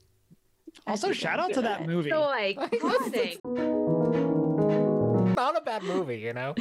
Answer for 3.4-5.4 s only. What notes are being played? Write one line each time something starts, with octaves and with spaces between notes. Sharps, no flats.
B3
D#4
G#4
E3
A#3
C#4
D#3
D#3
G#3
B3
F#4
A#2
F#3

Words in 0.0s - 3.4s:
Also, shout out to good that movie. Oh so it's iconic.